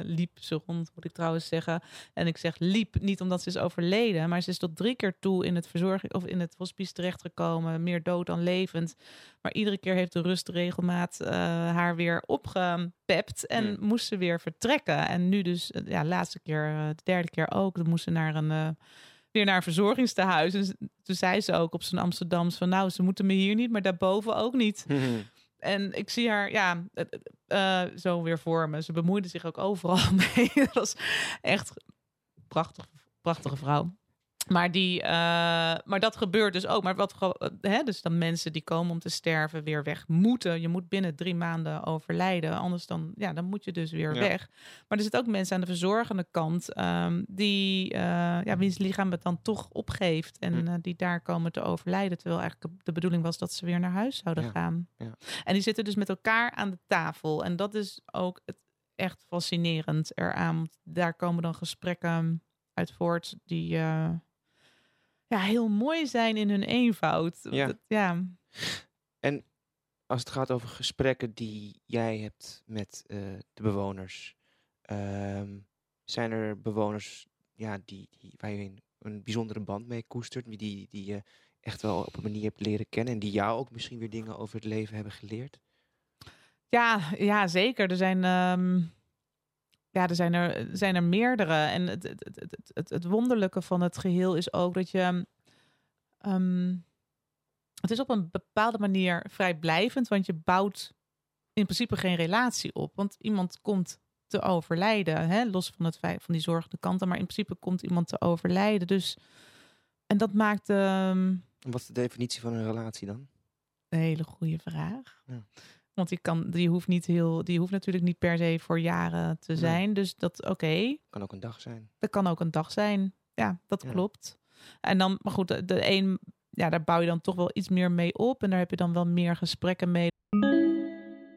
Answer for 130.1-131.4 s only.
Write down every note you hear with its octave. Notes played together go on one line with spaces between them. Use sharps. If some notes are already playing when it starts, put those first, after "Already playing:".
G#3
C#4
E4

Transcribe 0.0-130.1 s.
Liep ze rond, moet ik trouwens zeggen. En ik zeg liep, niet omdat ze is overleden. Maar ze is tot drie keer toe in het verzorging of in het hospice terechtgekomen. Meer dood dan levend. Maar iedere keer heeft de rustregelmaat uh, haar weer opgepept. En Hmm. moest ze weer vertrekken. En nu dus, uh, ja, laatste keer, de derde keer ook. Dan moest ze naar een weer naar een verzorgingstehuis. En toen zei ze ook op zijn Amsterdams van nou, ze moeten me hier niet, maar daarboven ook niet. En ik zie haar, ja, uh, zo weer voor me. Ze bemoeide zich ook overal mee. Dat was echt prachtig, prachtige vrouw. Maar, die, uh, maar dat gebeurt dus ook. Maar wat, hè, dus dan mensen die komen om te sterven weer weg moeten. Je moet binnen drie maanden overlijden. Anders dan, ja, dan moet je dus weer Ja. weg. Maar er zitten ook mensen aan de verzorgende kant. Um, die, uh, ja, wiens lichaam het dan toch opgeeft. En Hm. uh, die daar komen te overlijden. Terwijl eigenlijk de bedoeling was dat ze weer naar huis zouden Ja. gaan. Ja. En die zitten dus met elkaar aan de tafel. En dat is ook het echt fascinerend eraan. Want Daar komen dan gesprekken uit voort die ja, heel mooi zijn in hun eenvoud. Ja. Dat- ja. En als het gaat over gesprekken die jij hebt met uh, de bewoners, ehm, zijn er bewoners ja, die, die, waar je een, een bijzondere band mee koestert, die, die, die je echt wel op een manier hebt leren kennen en die jou ook misschien weer dingen over het leven hebben geleerd? Ja, ja, zeker. Er zijn, ehm, ja, er zijn, er, zijn er meerdere. En het, het, het, het, het, wonderlijke van het geheel is ook dat je. ehm, het is op een bepaalde manier vrijblijvend, want je bouwt in principe geen relatie op. Want iemand komt te overlijden, hè? los van, het feit van die zorgende kanten, maar in principe komt iemand te overlijden. Dus, en dat maakt. ehm, En Wat is de definitie van een relatie dan? een hele goede vraag. Ja. Want die, kan, die, hoeft niet heel, die hoeft natuurlijk niet per se voor jaren te Nee. zijn. Dus dat, oké, Kan ook een dag zijn. dat kan ook een dag zijn. Ja, dat Ja. klopt. En dan, maar goed, de, de een, ja, daar bouw je dan toch wel iets meer mee op. En daar heb je dan wel meer gesprekken mee.